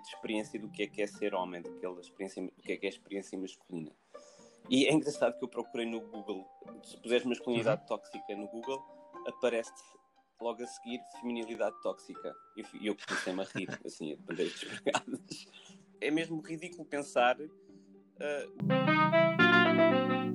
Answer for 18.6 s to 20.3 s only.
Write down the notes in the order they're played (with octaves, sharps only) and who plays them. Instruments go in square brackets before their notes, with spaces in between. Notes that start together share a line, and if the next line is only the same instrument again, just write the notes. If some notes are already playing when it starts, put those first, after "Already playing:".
Already playing: [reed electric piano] C#3 E3 G3
[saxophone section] C4
D#4
E4
[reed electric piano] A#2 F#3 A#3 D4 F#4 [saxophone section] F4
[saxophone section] F4
E4
E4
C4
C4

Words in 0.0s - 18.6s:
de experiência do que é que é ser homem, daquela experiência, do que é que é a experiência masculina. E é engraçado que eu procurei no Google, se puseres masculinidade tóxica no Google, aparece logo a seguir feminilidade tóxica. E eu, eu comecei-me a rir, assim, a bandeiras despregadas. É mesmo ridículo pensar ah, o